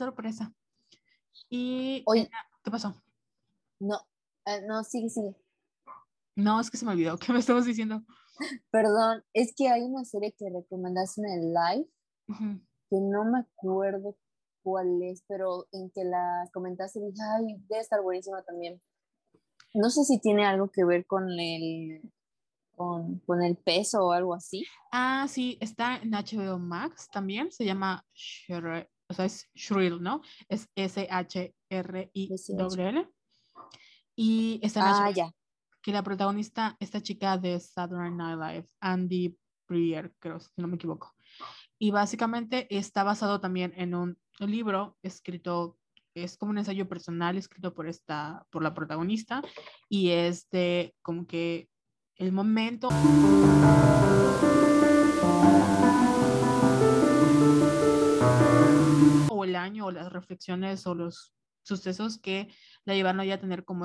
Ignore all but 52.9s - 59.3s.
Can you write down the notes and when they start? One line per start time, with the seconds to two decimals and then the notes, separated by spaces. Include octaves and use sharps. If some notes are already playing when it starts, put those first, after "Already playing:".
Already playing: D2
53.04 D3
53.24 G3
53.43 D2
53.63 C2
53.83 B2
54.02 G3
54.23 C4
54.42 D4
54.63 D4
54.82 D4
55.03 D4
55.23 F3
55.43 G2
55.61 G2
55.82 B3
56.02 B3
56.22 C3
56.42 B3
56.62 C3
56.81 A4
57.02 D4
57.22 D3
57.41 A4
57.61 D4
57.82 A4
58.01 A4
58.21 B2
58.40 D4
58.60 D3
58.80 D3
59.01 D3